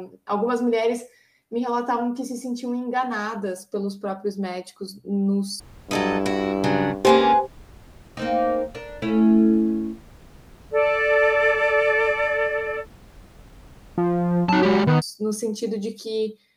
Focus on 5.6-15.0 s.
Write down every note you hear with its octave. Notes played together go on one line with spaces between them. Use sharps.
G2 F#3 E4 A4 D#5
E4 F#4
C#3 F#3 D4
D3 G#3 A#3 C#4 G4 G#4 B4 C5
A#3 C4 D#4
D4 A#4
A3 C#4 E4
A4 D5
F3
F#3 D#4 A5
G#3 G4
D#3 B3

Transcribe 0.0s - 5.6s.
um, algumas mulheres me relatavam que se sentiam enganadas pelos próprios médicos, no,